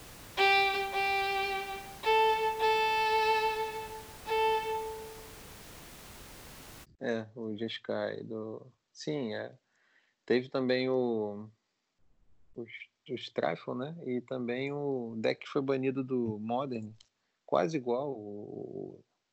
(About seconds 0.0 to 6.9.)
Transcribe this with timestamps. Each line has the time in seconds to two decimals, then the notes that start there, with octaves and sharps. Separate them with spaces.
0.37 G4
0.93 G4
2.04 A4
2.60 A4
4.26 A4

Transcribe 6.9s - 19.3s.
É, o Jeskai do. Sim, é. Teve também o. O, o Strifle, né? E também o deck que foi banido do Modern. Quase igual o,